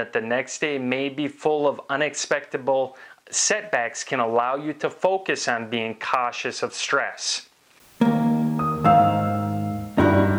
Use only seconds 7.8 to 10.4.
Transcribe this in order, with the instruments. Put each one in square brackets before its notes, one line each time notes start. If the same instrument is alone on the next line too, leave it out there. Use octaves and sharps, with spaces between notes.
[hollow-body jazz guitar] D#2 A#3
[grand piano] D#6
[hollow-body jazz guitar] D#2 G#2 D#3 [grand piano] F5 E6
[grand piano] G2 G3 D5 [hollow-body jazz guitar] D#4 E4 F#4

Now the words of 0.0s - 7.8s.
that the next day may be full of unexpected setbacks can allow you to focus on being cautious of stress.